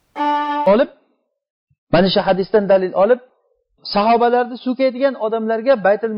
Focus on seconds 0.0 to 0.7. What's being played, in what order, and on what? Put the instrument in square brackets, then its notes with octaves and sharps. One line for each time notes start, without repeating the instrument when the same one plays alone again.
[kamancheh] D4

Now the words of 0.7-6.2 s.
olib mana shu hadisdan dalil olib sahobalarni so'kaydigan odamlarga baytul